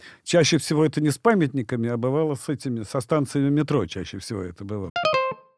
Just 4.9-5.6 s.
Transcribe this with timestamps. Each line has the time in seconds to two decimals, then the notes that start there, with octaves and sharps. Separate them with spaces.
4.96 F5
5.05 D#5
5.14 C5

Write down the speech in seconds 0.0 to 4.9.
чаще всего это не с памятниками, а бывало с этими, со станциями метро чаще всего это было.